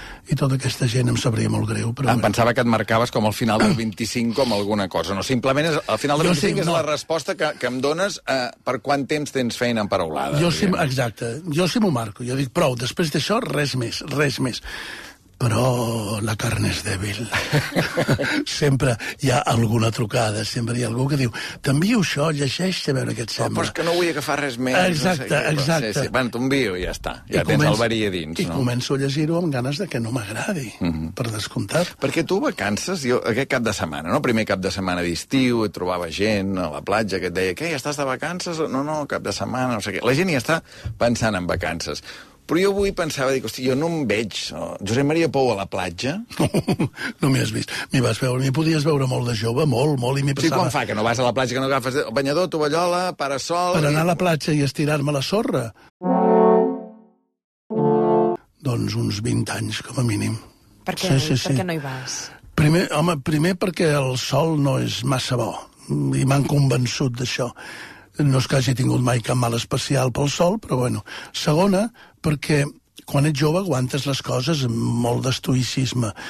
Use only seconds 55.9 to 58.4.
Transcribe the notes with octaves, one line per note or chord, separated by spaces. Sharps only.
F#3 A3 C4
D3 F3 A3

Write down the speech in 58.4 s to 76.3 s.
Doncs uns 20 anys, com a mínim. Per què, sí, sí, sí. per què no hi vas? Primer, home, primer perquè el sol no és massa bo, i m'han convençut d'això no és que hagi tingut mai cap mal especial pel sol, però bueno. Segona, perquè quan ets jove aguantes les coses amb molt d'estoïcisme,